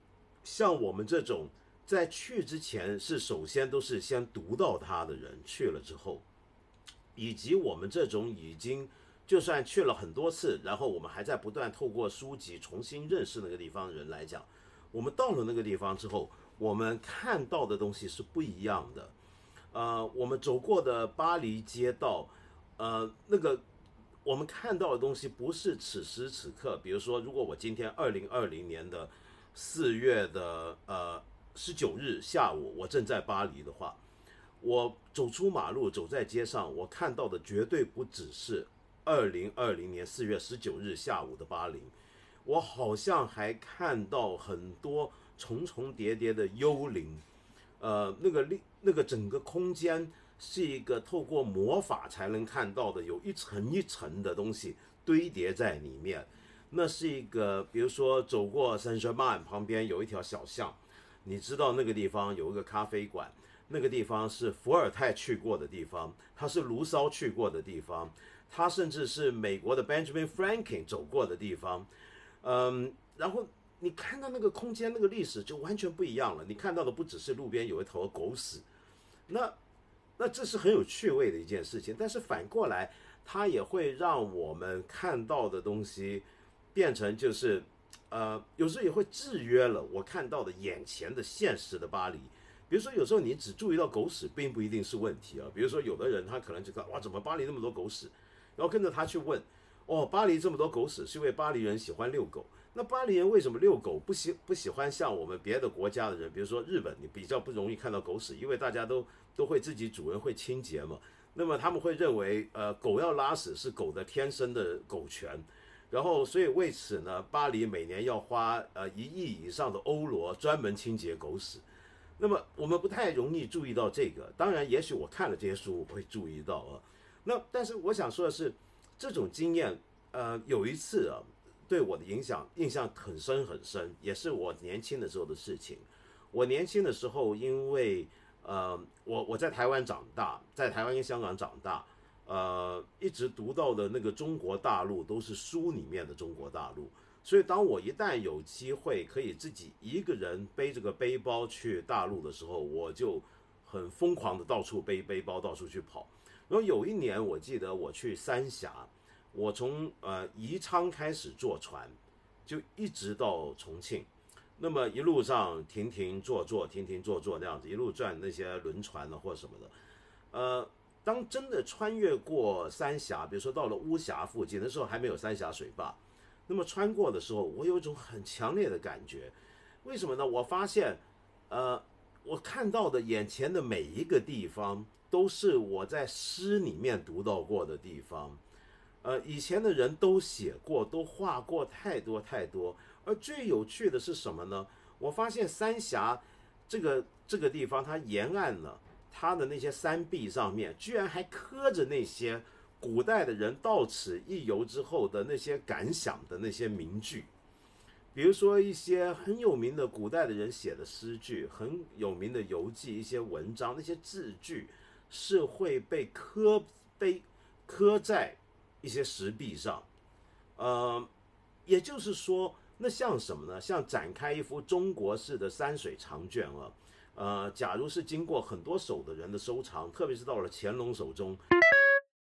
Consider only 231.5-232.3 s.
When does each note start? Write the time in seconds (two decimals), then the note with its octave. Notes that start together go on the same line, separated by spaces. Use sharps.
231.51 F4
231.62 E5
231.72 C#5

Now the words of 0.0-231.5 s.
像我们这种在去之前是首先都是先读到它的人去了之后，以及我们这种已经就算去了很多次，然后我们还在不断透过书籍重新认识那个地方的人来讲，我们到了那个地方之后，我们看到的东西是不一样的。呃，我们走过的巴黎街道，呃，那个。我们看到的东西不是此时此刻，比如说，如果我今天二零二零年的四月的呃十九日下午，我正在巴黎的话，我走出马路，走在街上，我看到的绝对不只是二零二零年四月十九日下午的巴黎，我好像还看到很多重重叠叠的幽灵，呃，那个那那个整个空间。是一个透过魔法才能看到的，有一层一层的东西堆叠在里面。那是一个，比如说走过圣日曼旁边有一条小巷，你知道那个地方有一个咖啡馆，那个地方是伏尔泰去过的地方，它是卢骚去过的地方，它甚至是美国的 Benjamin Franklin 走过的地方。嗯，然后你看到那个空间那个历史就完全不一样了。你看到的不只是路边有一头狗屎，那。那这是很有趣味的一件事情，但是反过来，它也会让我们看到的东西变成就是，呃，有时候也会制约了我看到的眼前的现实的巴黎。比如说，有时候你只注意到狗屎，并不一定是问题啊。比如说，有的人他可能就看哇，怎么巴黎那么多狗屎，然后跟着他去问，哦，巴黎这么多狗屎，是因为巴黎人喜欢遛狗。那巴黎人为什么遛狗不喜不喜欢像我们别的国家的人，比如说日本，你比较不容易看到狗屎，因为大家都都会自己主人会清洁嘛。那么他们会认为，呃，狗要拉屎是狗的天生的狗权。然后，所以为此呢，巴黎每年要花呃一亿以上的欧罗专门清洁狗屎。那么我们不太容易注意到这个。当然，也许我看了这些书，我会注意到啊。那但是我想说的是，这种经验，呃，有一次啊。对我的影响印象很深很深，也是我年轻的时候的事情。我年轻的时候，因为呃，我我在台湾长大，在台湾跟香港长大，呃，一直读到的那个中国大陆都是书里面的中国大陆。所以，当我一旦有机会可以自己一个人背着个背包去大陆的时候，我就很疯狂的到处背背包，到处去跑。然后有一年，我记得我去三峡。我从呃宜昌开始坐船，就一直到重庆，那么一路上停停坐坐，停停坐坐那样子，一路转那些轮船呢或什么的，呃，当真的穿越过三峡，比如说到了巫峡附近的时候，还没有三峡水坝，那么穿过的时候，我有一种很强烈的感觉，为什么呢？我发现，呃，我看到的眼前的每一个地方，都是我在诗里面读到过的地方。呃，以前的人都写过，都画过太多太多。而最有趣的是什么呢？我发现三峡这个这个地方，它沿岸呢，它的那些山壁上面，居然还刻着那些古代的人到此一游之后的那些感想的那些名句。比如说一些很有名的古代的人写的诗句，很有名的游记，一些文章，那些字句是会被刻碑刻在。一些石壁上，呃，也就是说，那像什么呢？像展开一幅中国式的山水长卷啊，呃，假如是经过很多手的人的收藏，特别是到了乾隆手中，